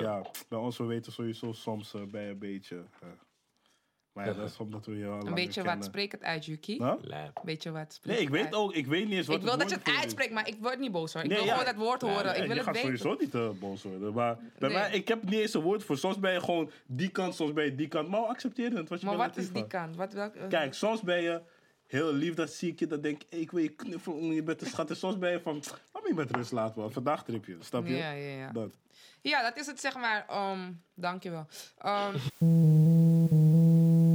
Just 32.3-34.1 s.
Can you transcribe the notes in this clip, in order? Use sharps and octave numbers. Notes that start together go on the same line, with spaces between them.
E3
D#3
E3
D#3
E3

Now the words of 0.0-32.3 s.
ja, bij ons, we weten sowieso soms eh, bij een beetje... maar ja, dat is omdat we je al Een beetje wat, spreek het uit, Yuki. Huh? Lijp. Beetje wat, spreek Nee, ik het weet uit. ook, ik weet niet eens wat Ik wil dat je het uitspreekt, maar ik word niet boos hoor. Ik Nee, wil ja. gewoon dat woord horen. Ja, ik wil je het gaat weten. sowieso niet eh, boos worden. Maar bij Nee. mij, ik heb niet eens een woord voor. Soms ben je gewoon die kant, soms ben je die kant. Maar we accepteren het. Want je Maar wat is die kant? Wat, welk, Kijk, soms ben je heel lief, dat zie ik je. Dan denk ik, ik wil je knuffelen, je bent een schat. En soms ben je van, laat me met rust laten, man. Vandaag trip je, snap je? Ja, ja, ja. Dat. Ja, dat is het, zeg maar. ehm dankjewel. Um,